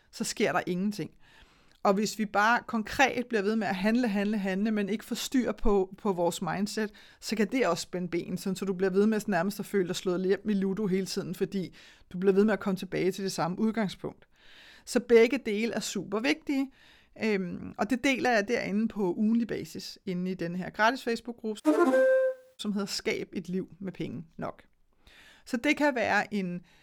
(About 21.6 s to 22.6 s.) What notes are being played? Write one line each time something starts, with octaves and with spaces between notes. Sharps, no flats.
D#4
A4
F4
C4
C5